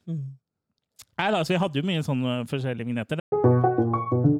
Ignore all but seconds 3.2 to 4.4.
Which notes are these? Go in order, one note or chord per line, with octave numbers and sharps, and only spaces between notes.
G#4
B2
F#4
A#2
C#6
B2
D3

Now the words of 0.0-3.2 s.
Nei, altså, Vi hadde jo mye sånne forskjellige vignetter.